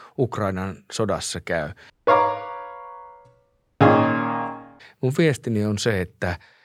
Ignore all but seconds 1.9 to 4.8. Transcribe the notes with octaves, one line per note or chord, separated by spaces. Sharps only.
B4 C#5 F5 A#5 D6
A#2 D#3 A#3 C#4 G#4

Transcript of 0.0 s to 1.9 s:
Ukrainan sodassa käy.